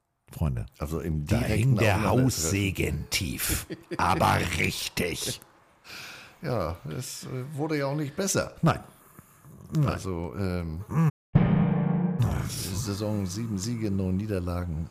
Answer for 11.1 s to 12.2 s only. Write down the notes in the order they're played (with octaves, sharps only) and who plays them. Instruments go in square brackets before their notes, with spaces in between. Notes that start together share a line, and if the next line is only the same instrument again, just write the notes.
[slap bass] D3 F3 G3 G#3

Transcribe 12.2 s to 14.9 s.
Saison sieben Siege, neun Niederlagen.